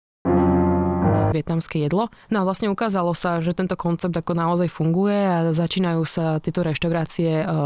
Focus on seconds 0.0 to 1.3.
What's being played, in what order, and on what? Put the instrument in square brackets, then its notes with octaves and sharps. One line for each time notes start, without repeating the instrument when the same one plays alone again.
[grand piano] F2 C#3 F#3 C4 F4
G#1 G#2 D#3